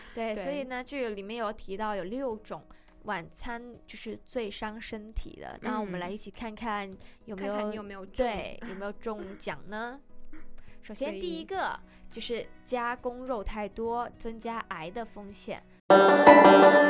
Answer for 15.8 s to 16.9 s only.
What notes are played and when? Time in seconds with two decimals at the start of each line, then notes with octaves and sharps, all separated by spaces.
15.90 G3
16.08 D4
16.27 D4 B5
16.45 G3
16.62 D4